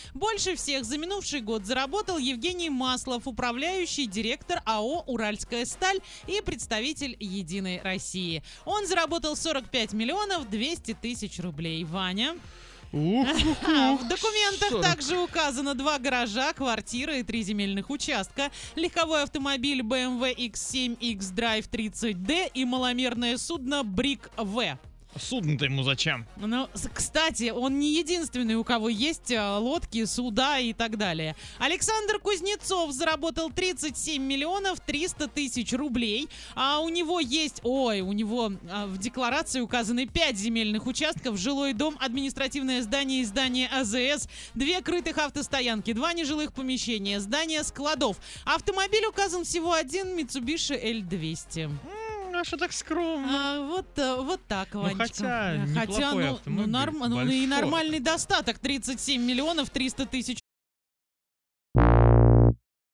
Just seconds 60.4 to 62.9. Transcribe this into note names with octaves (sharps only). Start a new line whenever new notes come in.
A#1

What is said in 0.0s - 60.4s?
Больше всех за минувший год заработал Евгений Маслов, управляющий директор АО «Уральская сталь» и представитель «Единой России». Он заработал 45 миллионов 200 тысяч рублей. Ваня? В документах 40. также указано два гаража, квартира и три земельных участка, легковой автомобиль BMW X7 X-Drive 30D и маломерное судно Брик В. Судно-то ему зачем? Ну, с- кстати, он не единственный, у кого есть а, лодки, суда и так далее. Александр Кузнецов заработал 37 миллионов 300 тысяч рублей, а у него есть, ой, у него а, в декларации указаны 5 земельных участков, жилой дом, административное здание и здание АЗС, две крытых автостоянки, два нежилых помещения, здание складов. Автомобиль указан всего один Mitsubishi L200. А что так скромно? А, вот, э, вот так, Ванечка. хотя, Э, неплохой хотя, ну, ну, норм- ну, и нормальный достаток 37 миллионов 300 тысяч